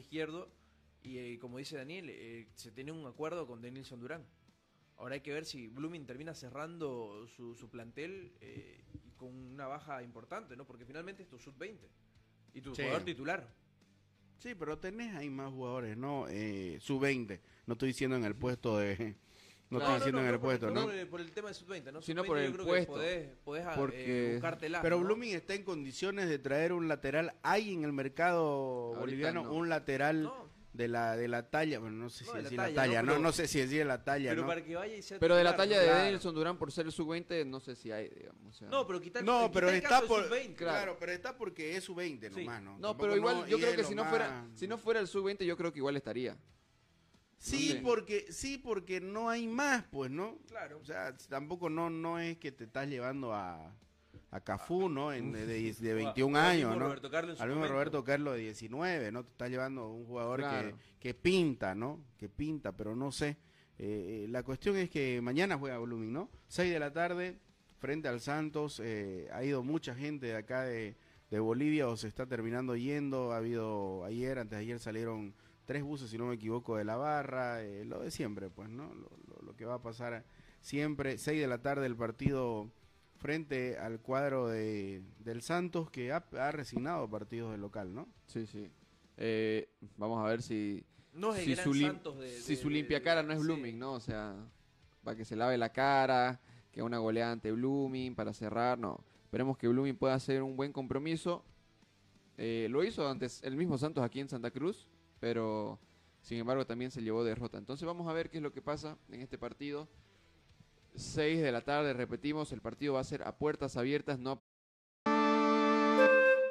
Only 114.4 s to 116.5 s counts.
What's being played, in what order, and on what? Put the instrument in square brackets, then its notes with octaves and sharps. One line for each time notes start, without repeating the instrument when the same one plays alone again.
[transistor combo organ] A3 D4
[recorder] C5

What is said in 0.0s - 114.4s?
izquierdo y eh, como dice Daniel, eh, se tiene un acuerdo con Denilson Durán. Ahora hay que ver si Blooming termina cerrando su, su plantel eh, con una baja importante, ¿no? Porque finalmente es sub-20. Y tu Sí. jugador titular. Sí, pero tenés ahí más jugadores, ¿no? Eh, Sub-20. No estoy diciendo en el puesto de... No Claro. estoy diciendo en el puesto, ¿no? Por, el- por el tema de sub-20, ¿no? Sino Sub-20 por yo el creo puesto. Que podés, podés ah, Porque- eh, buscártela, Pero ¿no? Blooming está en condiciones de traer un lateral. ¿Hay en el mercado Ahorita boliviano no. un lateral No. de la de la talla? Bueno, no sé No, si de la decir la talla, talla, no, no, pero- no sé si decir la talla, Pero ¿no? para que vaya y sea Pero de la talla de. Nelson Durán por ser el sub-20, no sé si hay, digamos. o sea. No, pero quita No, quita el está caso de por sub-20. claro. pero está porque es su 20 Sí. nomás, ¿no? No, Tampoco pero igual no- yo creo que si no fuera si no fuera el sub-20 yo creo que igual estaría. Sí, No sé. porque sí, porque no hay más, pues, ¿no? Claro. O sea, tampoco no no es que te estás llevando a a Cafú, ¿no? En, de, de, de 21 O al años, ¿no? Roberto Carlos en su Al mismo momento. Roberto Carlos de 19, ¿no? Te estás llevando a un jugador Claro. que, que pinta, ¿no? Que pinta, pero no sé. Eh, eh, la cuestión es que mañana juega Blooming, ¿no? 6 de la tarde, frente al Santos. eh, ha ido mucha gente de acá de, de Bolivia o se está terminando yendo. Ha habido ayer, antes de ayer salieron tres buses, si no me equivoco, de la barra. eh, lo de siempre, pues, ¿no? Lo, lo- lo que va a pasar siempre. 6 de la tarde el partido frente al cuadro de, del Santos que ha, ha resignado partidos de local, ¿no? Sí, sí. Eh, vamos a ver si No es el si su, lim- Santos de- si su de- limpia cara no es sí. Blooming, ¿no? O sea, para que se lave la cara, que una goleada ante Blooming, para cerrar, no. Esperemos que Blooming pueda hacer un buen compromiso. Eh, lo hizo antes el mismo Santos aquí en Santa Cruz, pero sin embargo también se llevó derrota. Entonces vamos a ver qué es lo que pasa en este partido. 6 de la tarde, repetimos, el partido va a ser a puertas abiertas, no a